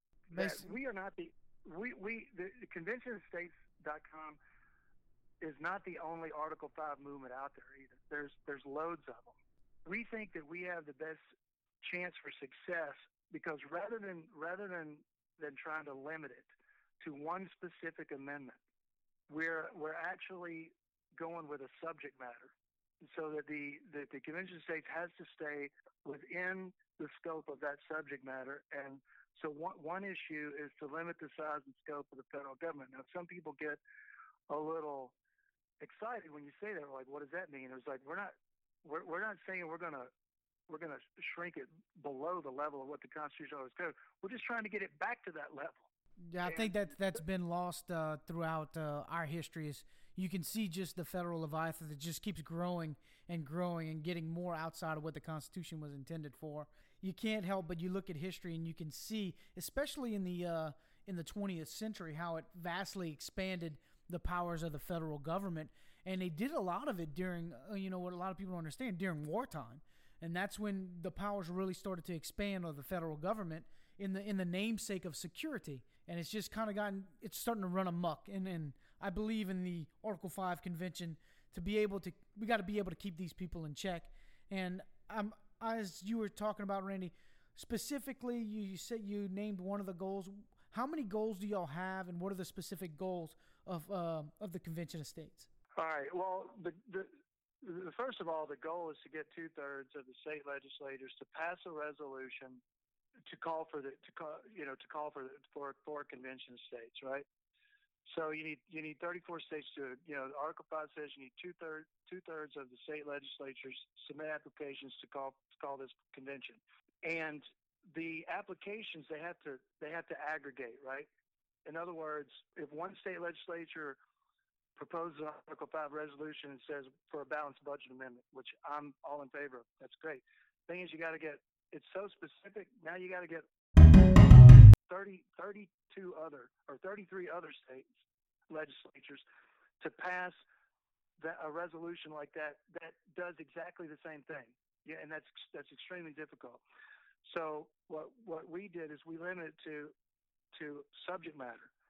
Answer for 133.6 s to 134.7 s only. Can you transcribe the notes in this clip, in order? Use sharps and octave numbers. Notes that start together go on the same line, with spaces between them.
D#2
F#3
A1
B2
G#1